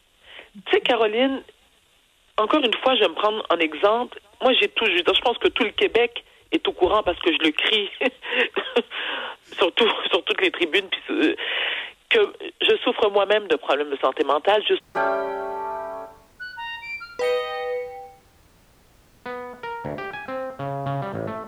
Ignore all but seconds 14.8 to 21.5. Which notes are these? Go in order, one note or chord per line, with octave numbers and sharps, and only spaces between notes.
G3 A3 C#4 G5
F#6
A#5
D7
F6
B4 D#5 G5 C#7
B3
A#4
D2
G4
G#5
C4
C#3
C#3
G3
A1
A3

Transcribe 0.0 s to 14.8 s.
Tu sais, Caroline, encore une fois, je vais me prendre en exemple. Moi, j'ai tout, je, pense que tout le Québec est au courant parce que je le crie, surtout sur toutes les tribunes, euh, que je souffre moi-même de problèmes de santé mentale, je